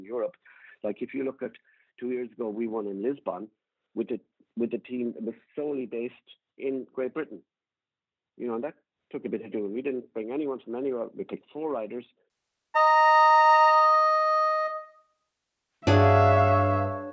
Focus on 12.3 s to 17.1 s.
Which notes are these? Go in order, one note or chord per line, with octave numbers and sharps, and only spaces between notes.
D#5 A#5
G2 D4 F#4 G#4 C#5 E5 F5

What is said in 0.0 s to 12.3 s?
Europe. Like if you look at two years ago, we won in Lisbon with the with the team that was solely based in Great Britain. You know, and that took a bit of doing. We didn't bring anyone from anywhere. We picked four riders